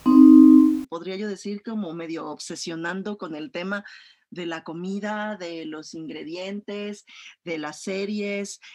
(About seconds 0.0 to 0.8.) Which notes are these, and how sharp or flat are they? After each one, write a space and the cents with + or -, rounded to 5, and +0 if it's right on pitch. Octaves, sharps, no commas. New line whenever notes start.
C4 +0 D#4 +0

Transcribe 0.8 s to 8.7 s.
podría yo decir como medio obsesionando con el tema de la comida, de los ingredientes, de las series,